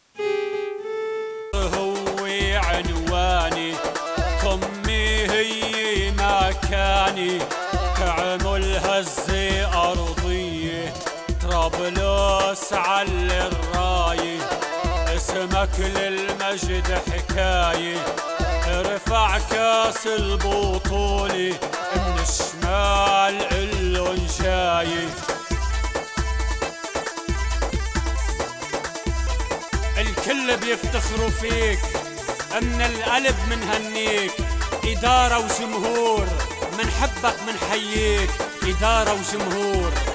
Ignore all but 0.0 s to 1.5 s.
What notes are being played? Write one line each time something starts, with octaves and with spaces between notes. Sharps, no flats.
G4 G#4
A4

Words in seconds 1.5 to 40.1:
هو عنواني. قمي هي مكاني. كعمل هزة أرضية طرابلس على الراي. اسمك للمجد حكاية. ارفع كاس البطولة من الشمال اللون جاي الكل بيفتخروا فيك من القلب منهنيك إدارة وجمهور منحبك منحييك إدارة وجمهور